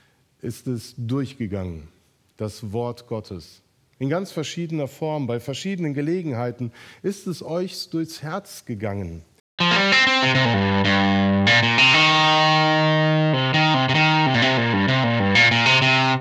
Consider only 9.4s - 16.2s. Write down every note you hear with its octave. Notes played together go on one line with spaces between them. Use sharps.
F3
A#3
G3
C4
C4
C3
C3
A#2
G2
G2
A#2
A#2
C3
D#3
C3
D#3
C3
C3
D#3
C3
A#2
C3
A#2
G2
C3
A#2
G2
A#2
A#2
C3
C3